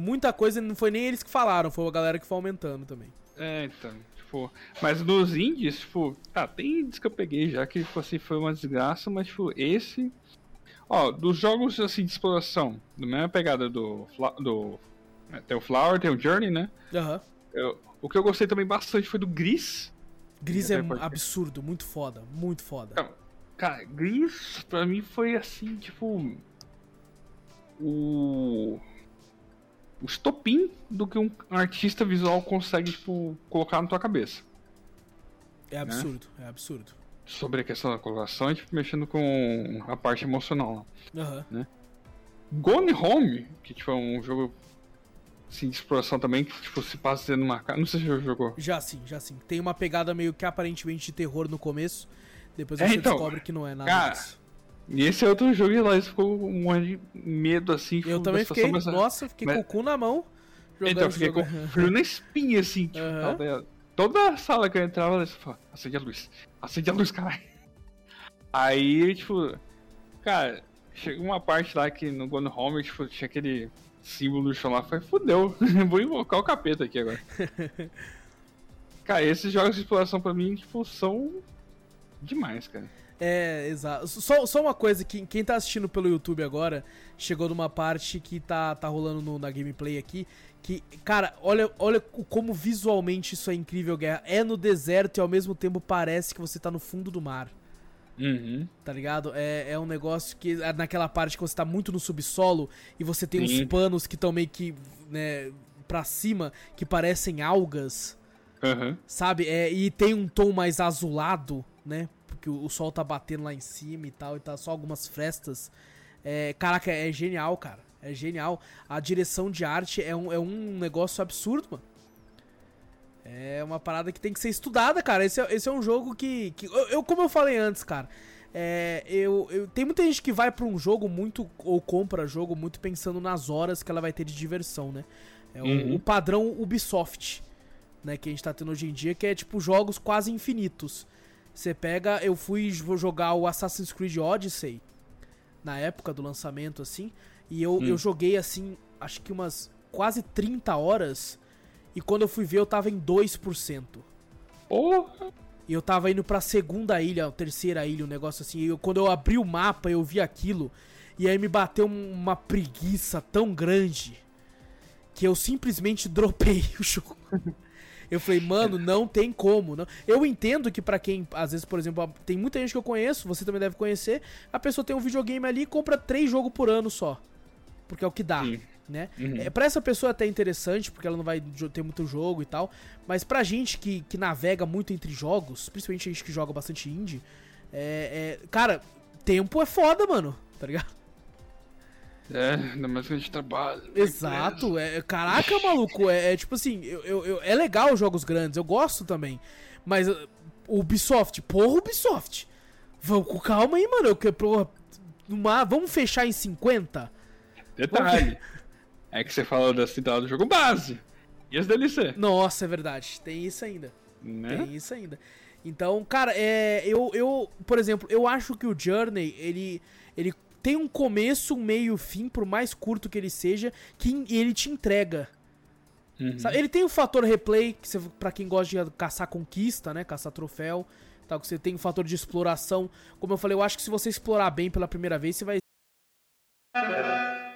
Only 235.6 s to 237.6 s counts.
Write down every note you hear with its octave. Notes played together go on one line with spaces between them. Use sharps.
B3
A3
F#3
C3
B3